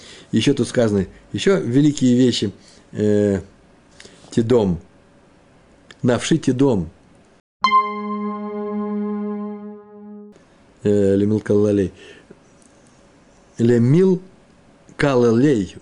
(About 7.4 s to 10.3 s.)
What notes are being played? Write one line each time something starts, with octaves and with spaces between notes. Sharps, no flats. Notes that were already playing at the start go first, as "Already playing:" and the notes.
G#3 C6